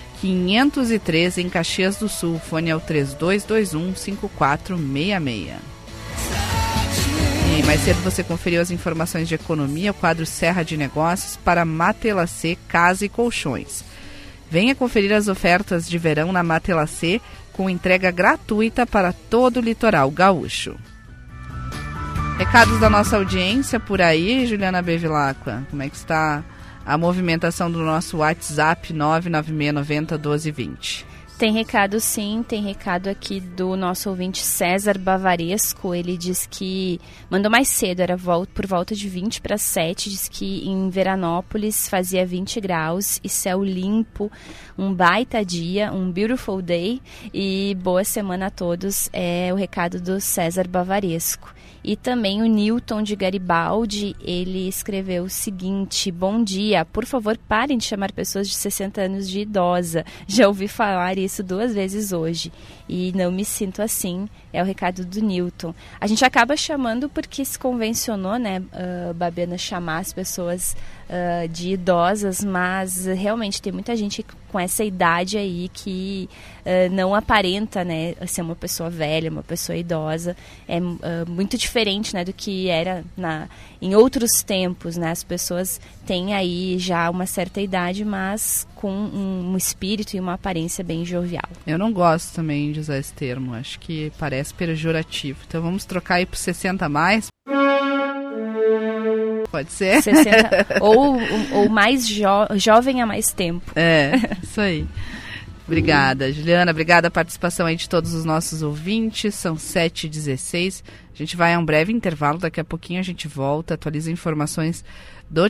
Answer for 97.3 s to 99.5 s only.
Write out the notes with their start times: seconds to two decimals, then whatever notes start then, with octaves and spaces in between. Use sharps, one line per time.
97.49 C#4
98.33 A3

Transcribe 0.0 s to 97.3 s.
513 em Caxias do Sul. Fone é o 3221 5466. E mais cedo você conferiu as informações de economia, o quadro Serra de Negócios para Matelacê Casa e Colchões. Venha conferir as ofertas de verão na Matelacê com entrega gratuita para todo o litoral gaúcho. Recados da nossa audiência por aí, Juliana Bevilacqua. Como é que está a movimentação do nosso WhatsApp 99690 1220. Tem recado sim, tem recado aqui do nosso ouvinte César Bavaresco. Ele diz que mandou mais cedo, era por volta de 20 para 7. Diz que em Veranópolis fazia 20 graus e céu limpo. Um baita dia, um beautiful day e boa semana a todos. É o recado do César Bavaresco. E também o Newton de Garibaldi, ele escreveu o seguinte: Bom dia, por favor, parem de chamar pessoas de 60 anos de idosa. Já ouvi falar isso duas vezes hoje e não me sinto assim. É o recado do Newton. A gente acaba chamando porque se convencionou, né, uh, Babiana, chamar as pessoas uh, de idosas, mas realmente tem muita gente com essa idade aí que uh, não aparenta, né, ser uma pessoa velha, uma pessoa idosa. É muito diferente, né, do que era na, em outros tempos, né. As pessoas têm aí já uma certa idade, mas com um, um espírito e uma aparência bem jovial. Eu não gosto também de usar esse termo, acho que parece pejorativo. Então vamos trocar aí por 60 a mais,